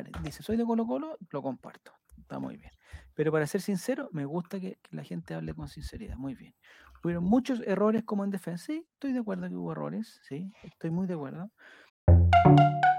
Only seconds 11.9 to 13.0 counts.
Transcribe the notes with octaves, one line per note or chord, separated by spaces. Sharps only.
F2
F5
D3 F#3
F5
F#5